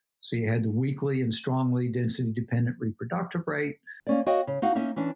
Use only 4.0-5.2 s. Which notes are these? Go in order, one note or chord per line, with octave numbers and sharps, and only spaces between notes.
A#3 C#4 D5
F#4 C#5 D#5 F5 G5
C#3
D#4 F#4 F5 F#5
A#3 C#4 D#4 E5
E3 C#4 D4